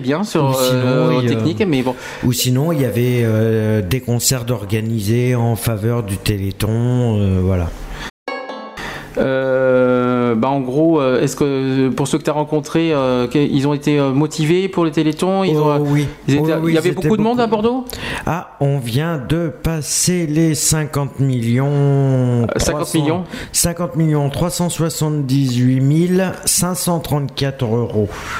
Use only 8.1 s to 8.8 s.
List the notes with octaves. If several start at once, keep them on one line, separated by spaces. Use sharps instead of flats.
C4 C#5
A3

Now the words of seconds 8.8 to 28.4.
Euh, bah en gros, euh, est-ce que pour ceux que tu as rencontrés, euh, ils ont été euh, motivés pour le Téléthon ils ont, Oh oui. ils étaient- Oh oui, Il y avait beaucoup de monde à Bordeaux? Ah, on vient de passer les 50 millions. 50 300 millions 50 millions 378 534 euros.